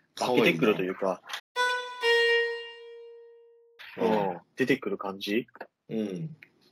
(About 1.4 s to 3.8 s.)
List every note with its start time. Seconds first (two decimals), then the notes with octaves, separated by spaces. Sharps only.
1.56 B4
2.02 A#4